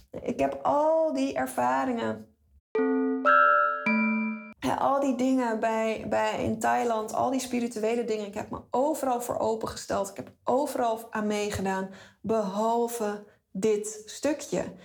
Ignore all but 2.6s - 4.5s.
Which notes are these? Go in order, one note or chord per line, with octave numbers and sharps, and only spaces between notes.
C4 A4
D5 E6 F6 G6 G#6
A3 D7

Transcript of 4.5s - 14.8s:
al die dingen bij, bij in Thailand, al die spirituele dingen. Ik heb me overal voor opengesteld. Ik heb overal aan meegedaan, behalve dit stukje.